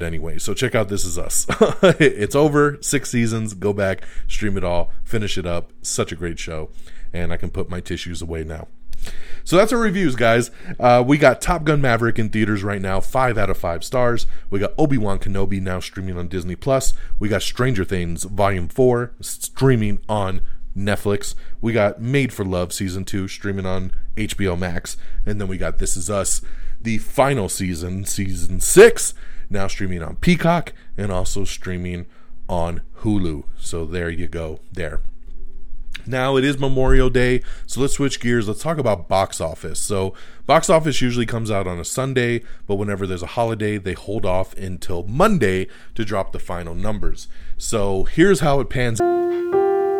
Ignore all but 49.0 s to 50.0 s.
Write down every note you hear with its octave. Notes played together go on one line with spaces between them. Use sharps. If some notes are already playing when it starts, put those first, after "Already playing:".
Already playing: F4
G4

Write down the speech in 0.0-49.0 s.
anyway. So check out This Is Us. it's over, six seasons. Go back, stream it all, finish it up. Such a great show, and I can put my tissues away now. So that's our reviews, guys. Uh, we got Top Gun Maverick in theaters right now, five out of five stars. We got Obi Wan Kenobi now streaming on Disney Plus. We got Stranger Things Volume Four streaming on Netflix. We got Made for Love season two streaming on HBO Max, and then we got This Is Us, the final season, season six, now streaming on Peacock and also streaming on Hulu. So there you go. There. Now it is Memorial Day, so let's switch gears. Let's talk about box office. So, box office usually comes out on a Sunday, but whenever there's a holiday, they hold off until Monday to drop the final numbers. So, here's how it pans